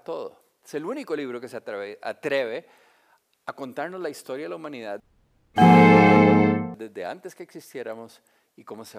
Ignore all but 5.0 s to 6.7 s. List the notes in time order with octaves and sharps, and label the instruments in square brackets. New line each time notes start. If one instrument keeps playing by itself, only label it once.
[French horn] G#2 [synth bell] F3 F#5 [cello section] A#3 A4 C5 [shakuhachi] G#5